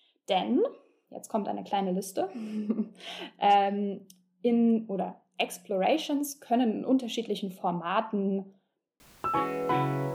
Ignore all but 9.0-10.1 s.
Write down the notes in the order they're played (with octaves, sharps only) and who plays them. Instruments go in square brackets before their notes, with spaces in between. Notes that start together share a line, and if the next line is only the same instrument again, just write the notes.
[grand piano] E6
[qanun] E3 G#3 C#4 F#4 [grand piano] G#5 C#6
[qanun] C#3 F#3 E4 B4 [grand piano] F#5 B5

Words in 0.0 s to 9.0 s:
denn, jetzt kommt eine kleine Liste, ähm, in, oder Explorations können in unterschiedlichen Formaten